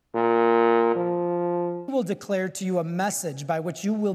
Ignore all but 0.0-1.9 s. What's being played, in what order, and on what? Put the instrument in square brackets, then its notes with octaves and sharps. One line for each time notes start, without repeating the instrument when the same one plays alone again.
[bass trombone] A#2
F3